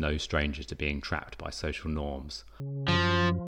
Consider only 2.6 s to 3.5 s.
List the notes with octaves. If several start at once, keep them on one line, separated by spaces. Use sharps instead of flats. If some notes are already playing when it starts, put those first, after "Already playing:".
Already playing: C#3
F#2 F3
F3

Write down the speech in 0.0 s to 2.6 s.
no stranger to being trapped by social norms,